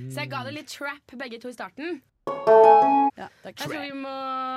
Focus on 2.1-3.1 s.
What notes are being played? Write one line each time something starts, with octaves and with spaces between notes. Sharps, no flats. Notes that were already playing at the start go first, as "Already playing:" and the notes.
C#5
A3
G#5
C#4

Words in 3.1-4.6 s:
Ja, takk. Jeg tror vi må